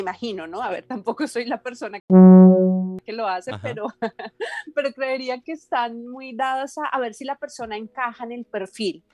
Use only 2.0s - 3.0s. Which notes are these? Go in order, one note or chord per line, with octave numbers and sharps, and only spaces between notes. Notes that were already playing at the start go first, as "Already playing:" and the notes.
F#3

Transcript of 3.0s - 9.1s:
que lo hace, pero, pero creería que están muy dadas a, a, ver si la persona encaja en el perfil,